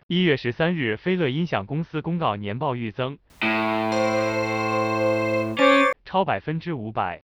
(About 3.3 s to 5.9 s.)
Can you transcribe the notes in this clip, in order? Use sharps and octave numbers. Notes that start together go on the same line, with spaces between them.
A2
C5
C#4 C5 C#5 D6 A6